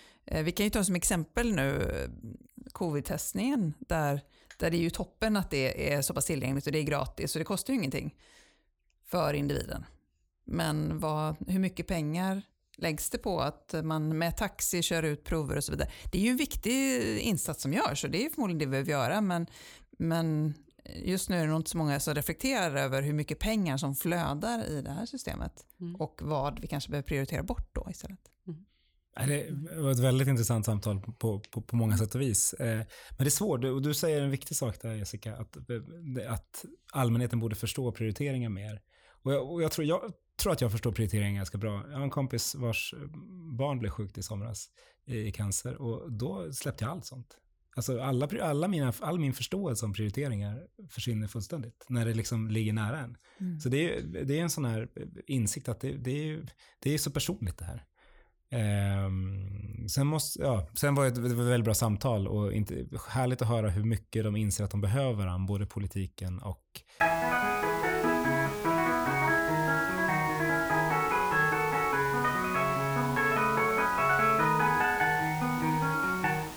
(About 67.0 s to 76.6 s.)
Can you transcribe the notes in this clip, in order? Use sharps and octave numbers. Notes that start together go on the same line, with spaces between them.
E3 E5 G#5
B3
D#5 F#5
G#3
E3 G#4 B4
E3 F#4 A4
B3 E4 G#4
C#3 E4
G#3
E3 E4
F#4
B3 E4
C#3 D#4 F#4
D#4
G#3 E4
D#3
C#4
F#3
E4
D#3 D#4 F#4
D#3
E4
C#4
D#3 E4 G#4
C#4 F#4 A4
F#3 G#4 B4
D#3 A4 C#5
D#3 F#4 A4
C#4 F#4 A4
C#3 G#4 B4
B3
B4 D#5
F#3
D#5
C#3 C#5 E5
C#3
B3
C#3 A4 C#5
E5
A3 B4 D#5
F#3 A4 C#5
C#5
C#4 B4 D#5
C#3 C#5 E5
F#5
A3 C#5 E5
D#3 B4 D#5
B3 G#4 B4
G#3 F#5 A5
D#3 F#5 A5
D#3
B3
D#3
C#4
F#3
D#3 F#5 A5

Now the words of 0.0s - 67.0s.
Uh, vi kan ju ta som exempel nu covid-testningen där, där det är ju toppen att det är så pass tillgängligt och det är gratis och det kostar ju ingenting för individen. Men vad, hur mycket pengar läggs det på att man med taxi kör ut prover och så vidare. Det är ju en viktig insats som görs och det är förmodligen det vi behöver göra men, men just nu är det nog inte så många som reflekterar över hur mycket pengar som flödar i det här systemet mm. och vad vi kanske behöver prioritera bort då istället. Mm. Det var ett väldigt intressant samtal på, på, på många sätt och vis. Eh, men det är svårt, och du säger en viktig sak där Jessica, att, att allmänheten borde förstå prioriteringar mer. Och jag, och jag, tror, jag tror att jag förstår prioriteringar ganska bra. Jag har en kompis vars barn blev sjukt i somras i cancer och då släppte jag allt sånt. Alltså alla, alla mina, all min förståelse om prioriteringar försvinner fullständigt när det liksom ligger nära en. Mm. Så det är, det är en sån här insikt att det, det, är, det är så personligt det här. Um, sen, måste, ja, sen var det ett, ett väldigt bra samtal och inte, härligt att höra hur mycket de inser att de behöver varandra, både politiken och